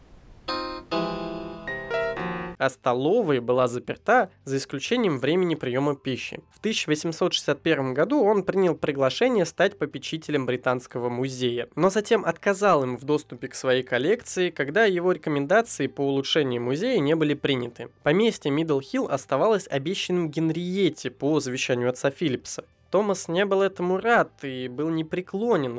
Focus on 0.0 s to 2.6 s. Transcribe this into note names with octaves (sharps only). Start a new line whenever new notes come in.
C4 D#4 F4
E3 F3 G#3 E4 G4
C3 A#6
A#4 E5
D#2 F3 F#4